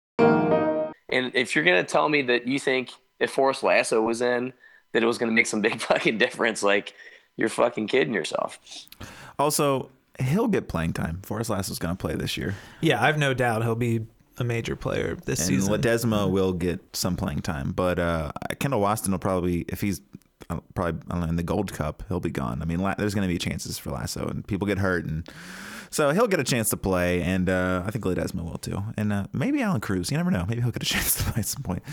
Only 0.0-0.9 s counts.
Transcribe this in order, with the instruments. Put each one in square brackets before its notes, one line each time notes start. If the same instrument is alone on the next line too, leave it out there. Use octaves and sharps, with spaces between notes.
[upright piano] A#1 G#2 D#3 A#3
D#4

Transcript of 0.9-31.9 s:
And if you're going to tell me that you think if Forrest Lasso was in, that it was going to make some big fucking difference, like you're fucking kidding yourself. Also, he'll get playing time. Forrest Lasso's going to play this year. Yeah, I've no doubt he'll be a major player this And season. Ledesma will get some playing time. But uh, Kendall Waston will probably, if he's probably I don't know, in the Gold Cup, he'll be gone. I mean, La- there's going to be chances for Lasso, and people get hurt. And so he'll get a chance to play. And uh, I think Ledesma will too. And uh, maybe Allan Cruz. You never know. Maybe he'll get a chance to play at some point.